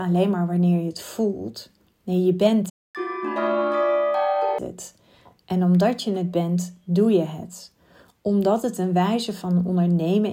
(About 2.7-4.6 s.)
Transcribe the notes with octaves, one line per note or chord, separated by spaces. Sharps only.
F4 F#4 D6 A6
A3 D4 F4 B5
D5 E5 G#5 C#6 D#6 F6
D5 D6 D#6 B6
D5 F#5 G5 A5
G4 A#4 A5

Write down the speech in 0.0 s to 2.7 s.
alleen maar wanneer je het voelt. Nee, je bent